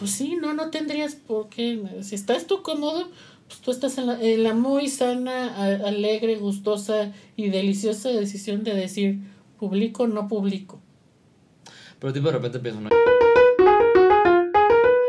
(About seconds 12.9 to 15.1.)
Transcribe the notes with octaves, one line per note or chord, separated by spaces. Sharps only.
A#4
B4
A#4
B4
F#4
G#4
A#4
F#4
G#4
F4
G#4
A#4
B4